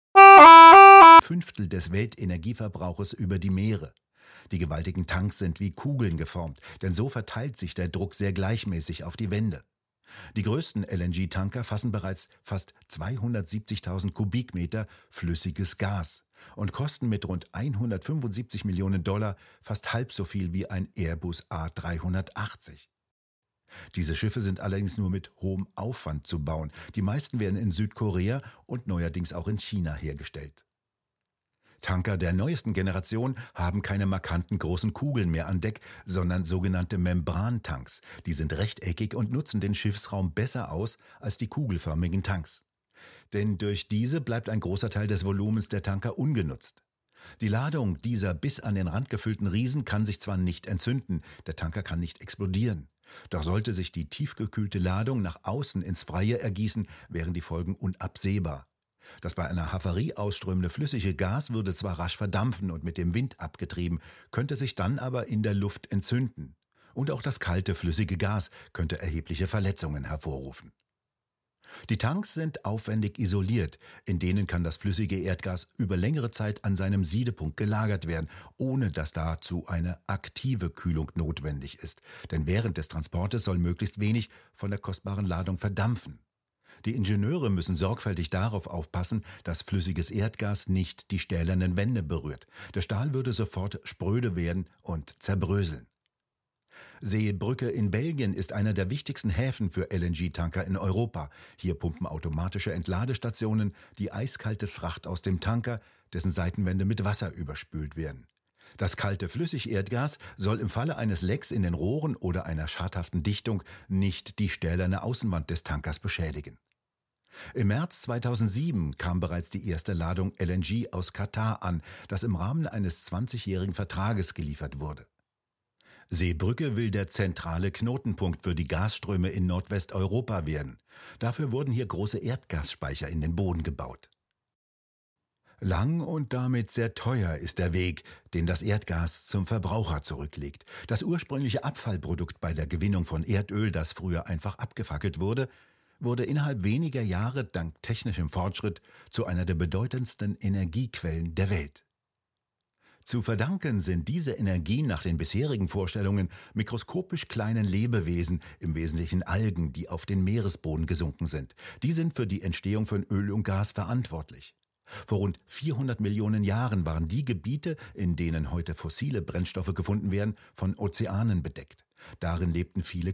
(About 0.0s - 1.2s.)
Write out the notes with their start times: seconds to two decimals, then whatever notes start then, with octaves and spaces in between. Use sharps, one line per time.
0.16 G4
0.39 D4
0.45 E4
0.73 G4
1.01 E4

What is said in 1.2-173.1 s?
Fünftel des Weltenergieverbrauches über die Meere. Die gewaltigen Tanks sind wie Kugeln geformt, denn so verteilt sich der Druck sehr gleichmäßig auf die Wände. Die größten LNG-Tanker fassen bereits fast 270.000 Kubikmeter flüssiges Gas und kosten mit rund 175 Millionen Dollar fast halb so viel wie ein Airbus A380. Diese Schiffe sind allerdings nur mit hohem Aufwand zu bauen. Die meisten werden in Südkorea und neuerdings auch in China hergestellt. Tanker der neuesten Generation haben keine markanten großen Kugeln mehr an Deck, sondern sogenannte Membrantanks. Die sind rechteckig und nutzen den Schiffsraum besser aus als die kugelförmigen Tanks. Denn durch diese bleibt ein großer Teil des Volumens der Tanker ungenutzt. Die Ladung dieser bis an den Rand gefüllten Riesen kann sich zwar nicht entzünden, der Tanker kann nicht explodieren. Doch sollte sich die tiefgekühlte Ladung nach außen ins Freie ergießen, wären die Folgen unabsehbar. Das bei einer Havarie ausströmende flüssige Gas würde zwar rasch verdampfen und mit dem Wind abgetrieben, könnte sich dann aber in der Luft entzünden. Und auch das kalte flüssige Gas könnte erhebliche Verletzungen hervorrufen. Die Tanks sind aufwendig isoliert, in denen kann das flüssige Erdgas über längere Zeit an seinem Siedepunkt gelagert werden, ohne dass dazu eine aktive Kühlung notwendig ist. Denn während des Transportes soll möglichst wenig von der kostbaren Ladung verdampfen. Die Ingenieure müssen sorgfältig darauf aufpassen, dass flüssiges Erdgas nicht die stählernen Wände berührt. Der Stahl würde sofort spröde werden und zerbröseln. Seebrücke in Belgien ist einer der wichtigsten Häfen für LNG-Tanker in Europa. Hier pumpen automatische Entladestationen die eiskalte Fracht aus dem Tanker, dessen Seitenwände mit Wasser überspült werden. Das kalte Flüssigerdgas soll im Falle eines Lecks in den Rohren oder einer schadhaften Dichtung nicht die stählerne Außenwand des Tankers beschädigen. Im März 2007 kam bereits die erste Ladung LNG aus Katar an, das im Rahmen eines 20-jährigen Vertrages geliefert wurde. Seebrücke will der zentrale Knotenpunkt für die Gasströme in Nordwesteuropa werden. Dafür wurden hier große Erdgasspeicher in den Boden gebaut. Lang und damit sehr teuer ist der Weg, den das Erdgas zum Verbraucher zurücklegt. Das ursprüngliche Abfallprodukt bei der Gewinnung von Erdöl, das früher einfach abgefackelt wurde, wurde innerhalb weniger Jahre dank technischem Fortschritt zu einer der bedeutendsten Energiequellen der Welt. Zu verdanken sind diese Energien nach den bisherigen Vorstellungen mikroskopisch kleinen Lebewesen, im Wesentlichen Algen, die auf den Meeresboden gesunken sind. Die sind für die Entstehung von Öl und Gas verantwortlich. Vor rund 400 Millionen Jahren waren die Gebiete, in denen heute fossile Brennstoffe gefunden werden, von Ozeanen bedeckt. Darin lebten viele